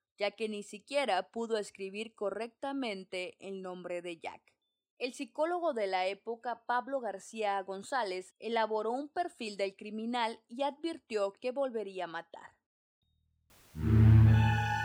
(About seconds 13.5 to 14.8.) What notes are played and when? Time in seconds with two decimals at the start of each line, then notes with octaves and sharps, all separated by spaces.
13.73 D#2 A2
14.22 G#5 A5 F#6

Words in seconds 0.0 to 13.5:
ya que ni siquiera pudo escribir correctamente el nombre de Jack. El psicólogo de la época, Pablo García González, elaboró un perfil del criminal y advirtió que volvería a matar.